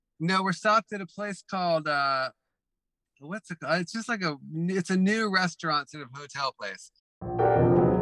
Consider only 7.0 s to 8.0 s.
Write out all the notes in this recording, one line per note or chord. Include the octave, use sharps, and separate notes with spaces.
A#1
F#4 G4 A4 A#4 D5 G5
F1 F2 B2 D3 F3
D2 F#3 G#3 B3